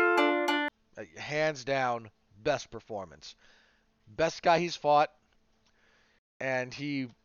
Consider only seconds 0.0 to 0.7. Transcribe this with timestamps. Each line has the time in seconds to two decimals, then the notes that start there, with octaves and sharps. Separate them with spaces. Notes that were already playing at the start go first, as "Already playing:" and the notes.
Already playing: F4 A4
0.18 D4
0.48 D4